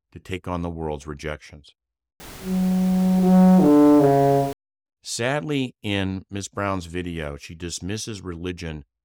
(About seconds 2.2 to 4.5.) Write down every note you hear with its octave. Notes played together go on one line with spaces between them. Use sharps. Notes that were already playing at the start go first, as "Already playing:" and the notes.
F#3
F#3
D3
C#3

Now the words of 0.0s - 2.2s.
to take on the world's rejections.